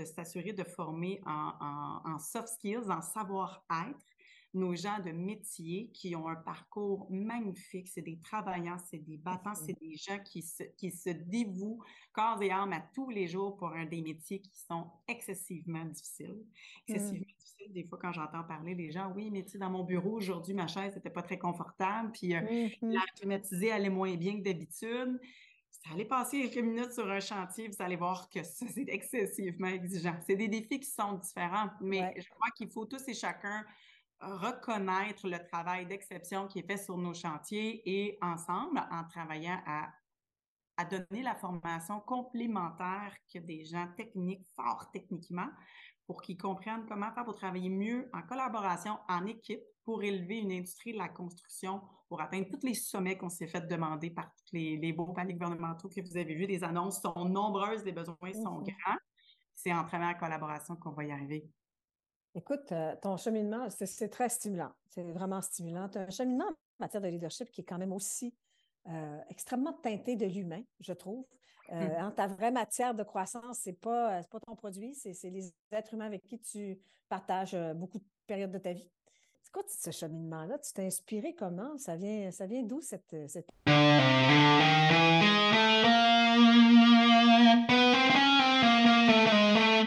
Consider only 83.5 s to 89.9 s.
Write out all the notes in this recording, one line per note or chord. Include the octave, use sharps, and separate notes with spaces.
D3
C3
D3
D#3
E3
G#3
A3
A#3
B3
C4
C4
C#4
C4
A#3
A#3
A3
A3
G#3
A3